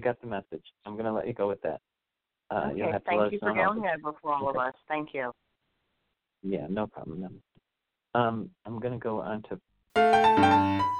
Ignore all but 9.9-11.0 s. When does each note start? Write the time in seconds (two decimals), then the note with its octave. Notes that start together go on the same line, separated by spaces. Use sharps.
9.96 A3 F5
10.13 G5
10.24 A5
10.37 G2
10.43 G5
10.51 A5
10.79 B5